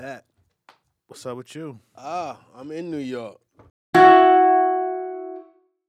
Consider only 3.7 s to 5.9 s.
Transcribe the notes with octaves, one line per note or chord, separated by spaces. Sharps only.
E4 F#4